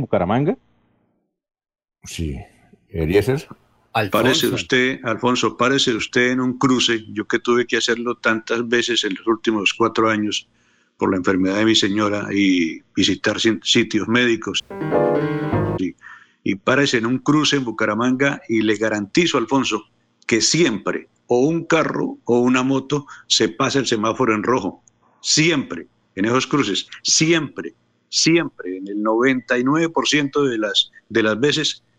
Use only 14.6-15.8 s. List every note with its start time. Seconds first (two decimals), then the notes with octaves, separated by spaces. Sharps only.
14.70 G3
14.81 D#3
14.91 D3 D#3 B3 F4 G#4 D5
15.15 D3
15.21 D#3
15.43 G3
15.52 G#1 G#2 D#3 F3